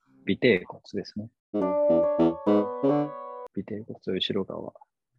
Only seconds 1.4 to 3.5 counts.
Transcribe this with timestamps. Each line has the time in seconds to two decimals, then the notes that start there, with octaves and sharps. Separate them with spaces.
1.54 G#2
1.61 F#2 D4
1.89 E2
2.03 C#5
2.19 E2
2.47 G#2 B3
2.83 C#3
2.89 D3 C#5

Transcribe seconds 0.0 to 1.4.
尾底骨ですね。